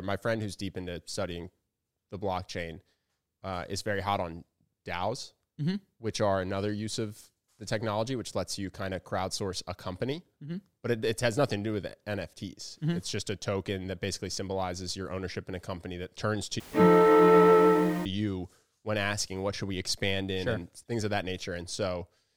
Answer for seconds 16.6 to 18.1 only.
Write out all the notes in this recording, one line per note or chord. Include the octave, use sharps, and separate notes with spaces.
F3 D#4 A4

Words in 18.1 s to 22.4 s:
you when asking what should we expand in Sure. and things of that nature. And so